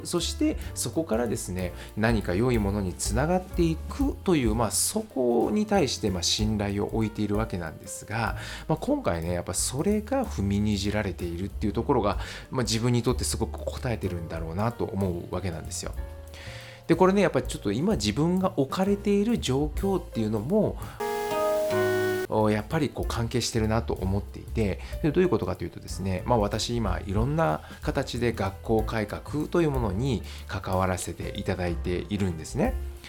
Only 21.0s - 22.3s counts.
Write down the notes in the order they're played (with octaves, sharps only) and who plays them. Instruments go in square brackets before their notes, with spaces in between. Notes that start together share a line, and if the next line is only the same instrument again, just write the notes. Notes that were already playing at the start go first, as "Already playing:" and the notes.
Already playing: [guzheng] A#3 [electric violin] G#4
[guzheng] D#4
[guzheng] G#2 [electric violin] F#4